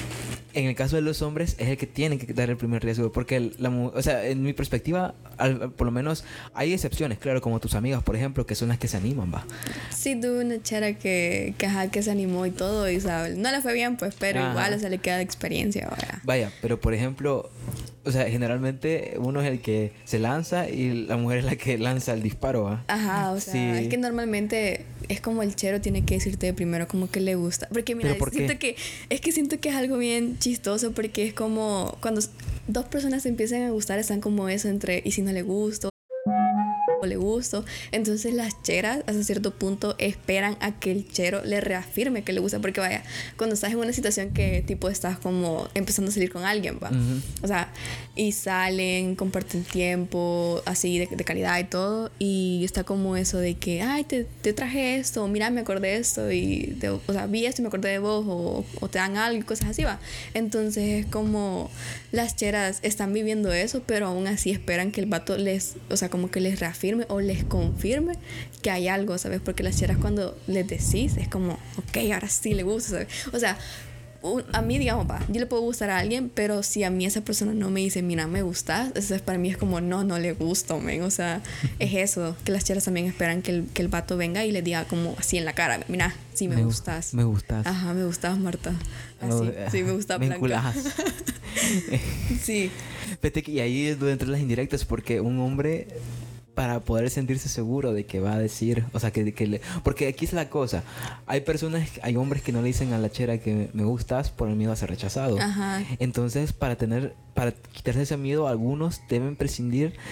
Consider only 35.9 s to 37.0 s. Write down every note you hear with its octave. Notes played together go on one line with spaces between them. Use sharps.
C5
G#3 F#5
G#5
B4